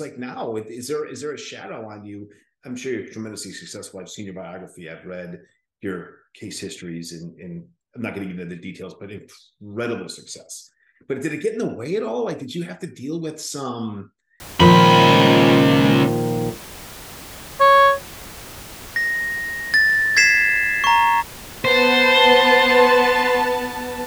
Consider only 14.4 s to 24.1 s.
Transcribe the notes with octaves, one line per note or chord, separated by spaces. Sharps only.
C#2 A#2 D#3 F3 B5
C#5
A#6
A6
G#6 B6 C7 E7
A#5 C#6
B3 C5 A5